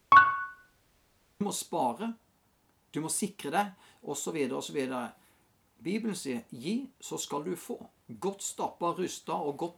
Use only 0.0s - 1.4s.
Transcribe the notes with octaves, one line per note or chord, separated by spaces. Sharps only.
C#6 F#6